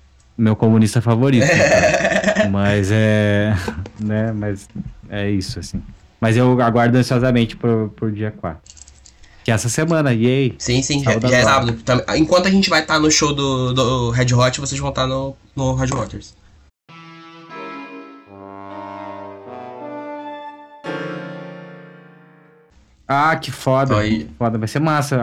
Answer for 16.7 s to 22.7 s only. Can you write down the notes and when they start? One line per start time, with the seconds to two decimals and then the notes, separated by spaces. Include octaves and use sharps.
16.89 E3
17.50 G#3 C#4 E4 F4 G4 A#4
18.28 G2
18.69 D#4
19.46 B2 A3
19.81 D4
20.16 A5
20.84 D3 D#3 F3 A3 C#4